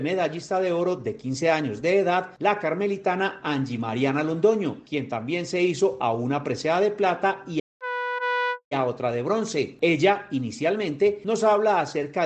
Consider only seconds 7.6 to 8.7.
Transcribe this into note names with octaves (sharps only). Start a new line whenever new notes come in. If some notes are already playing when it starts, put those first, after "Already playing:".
B4
B4